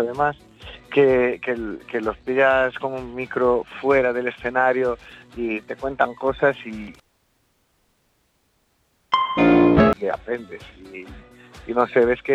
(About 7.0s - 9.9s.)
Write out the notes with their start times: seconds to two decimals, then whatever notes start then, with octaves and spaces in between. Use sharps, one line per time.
9.14 C6
9.37 A#1 F#3 D#4 F4
9.77 D#2 A3 G#4 C#5 E5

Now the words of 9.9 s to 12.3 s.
y aprendes. Y, y no sé, ves que